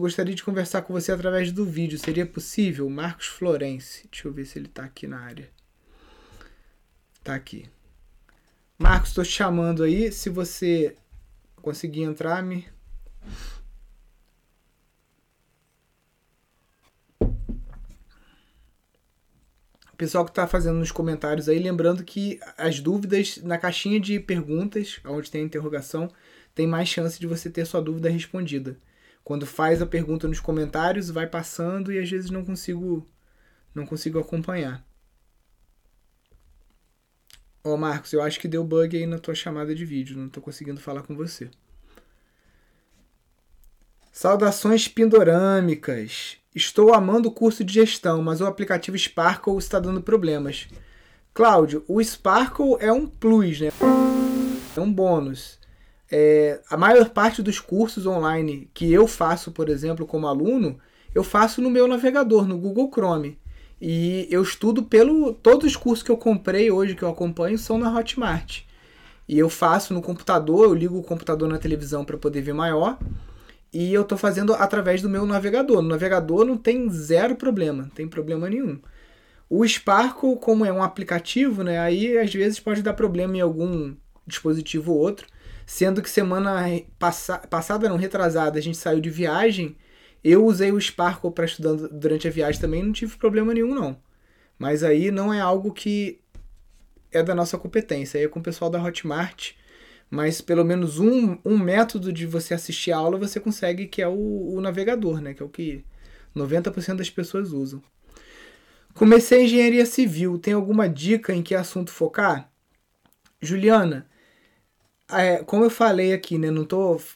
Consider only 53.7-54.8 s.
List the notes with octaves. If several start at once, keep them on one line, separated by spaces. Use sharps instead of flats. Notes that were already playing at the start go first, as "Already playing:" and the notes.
A#3 C4 G4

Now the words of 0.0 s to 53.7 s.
Gostaria de conversar com você através do vídeo. Seria possível? Marcos Florence. Deixa eu ver se ele está aqui na área. Está aqui. Marcos, estou te chamando aí. Se você conseguir entrar, me. pessoal que está fazendo nos comentários aí, lembrando que as dúvidas na caixinha de perguntas, onde tem a interrogação, tem mais chance de você ter sua dúvida respondida. Quando faz a pergunta nos comentários, vai passando e às vezes não consigo não consigo acompanhar. Oh, Marcos, eu acho que deu bug aí na tua chamada de vídeo, não estou conseguindo falar com você. Saudações pindorâmicas. Estou amando o curso de gestão, mas o aplicativo Sparkle está dando problemas. Cláudio, o Sparkle é um plus, né?